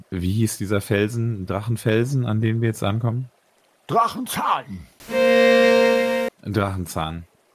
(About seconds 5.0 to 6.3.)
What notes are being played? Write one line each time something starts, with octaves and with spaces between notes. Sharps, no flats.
A#3 A#4 C5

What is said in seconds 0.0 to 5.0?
Wie hieß dieser Felsen, Drachenfelsen, an dem wir jetzt ankommen? Drachenzahn.